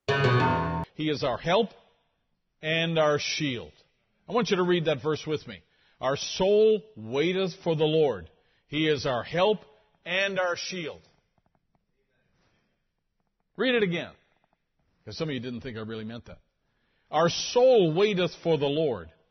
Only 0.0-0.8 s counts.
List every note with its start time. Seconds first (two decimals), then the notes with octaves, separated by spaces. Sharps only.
0.09 C#3
0.24 B2
0.40 E2